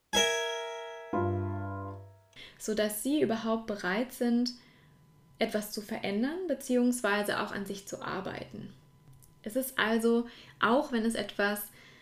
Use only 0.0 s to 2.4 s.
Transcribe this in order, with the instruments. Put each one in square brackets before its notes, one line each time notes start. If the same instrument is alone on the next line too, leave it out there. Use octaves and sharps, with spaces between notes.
[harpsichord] A#4 E5 G#5
[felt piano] G2 F4 B5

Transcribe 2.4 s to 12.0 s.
sodass sie überhaupt bereit sind, etwas zu verändern bzw. auch an sich zu arbeiten. Es ist also, auch wenn es etwas